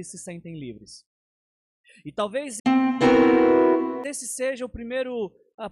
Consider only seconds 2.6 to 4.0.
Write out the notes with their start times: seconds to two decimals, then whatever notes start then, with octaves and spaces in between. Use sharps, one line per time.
2.66 C4
3.01 B3 C4 E4 F#4 G4 A#4